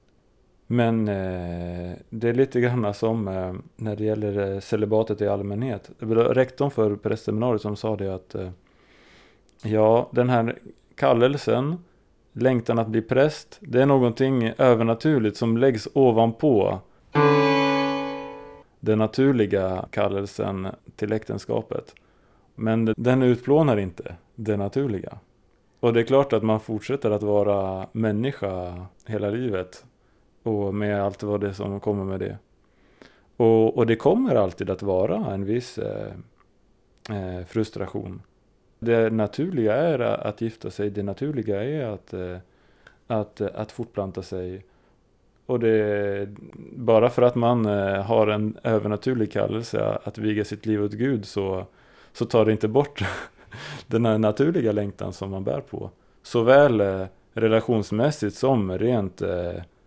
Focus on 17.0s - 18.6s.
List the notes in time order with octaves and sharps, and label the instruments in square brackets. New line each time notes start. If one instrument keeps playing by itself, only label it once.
[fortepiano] D3 [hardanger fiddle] C#4 B4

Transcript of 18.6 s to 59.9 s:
den naturliga kallelsen till äktenskapet. Men den utplånar inte det naturliga. Och det är klart att man fortsätter att vara människa hela livet. Och med allt vad det som kommer med det. Och, och det kommer alltid att vara en viss eh, eh frustration. Det naturliga är att gifta sig, det naturliga är att eh, att, att fortplanta sig. Och det, bara för att man eh, har en övernaturlig kallelse att viga sitt liv åt Gud så, så tar det inte bort den här naturliga längtan som man bär på. Såväl eh, relationsmässigt som rent, eh,